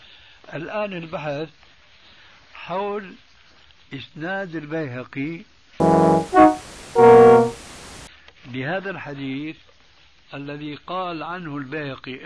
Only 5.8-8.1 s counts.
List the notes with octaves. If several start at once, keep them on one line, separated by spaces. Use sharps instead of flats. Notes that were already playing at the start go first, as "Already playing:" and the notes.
Already playing: F#2 E3 G#3
D#4 F#4
B2 A#3 F#4 A#4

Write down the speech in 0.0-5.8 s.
الآن البحث حول إسناد البيهقي